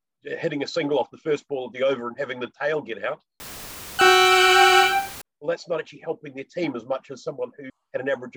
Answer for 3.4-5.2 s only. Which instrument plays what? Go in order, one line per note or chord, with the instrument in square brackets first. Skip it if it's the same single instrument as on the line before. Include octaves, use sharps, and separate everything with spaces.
[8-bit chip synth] F#4 E6 F#6 [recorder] G5